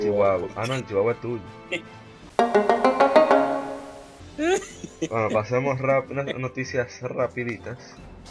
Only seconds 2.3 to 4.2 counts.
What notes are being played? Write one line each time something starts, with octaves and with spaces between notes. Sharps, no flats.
A#3
G#3
A#3
C4
C#3 C#4
D#3 D#4
C#3 C#4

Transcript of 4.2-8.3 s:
Bueno, pasemos rap unas noticias rapiditas.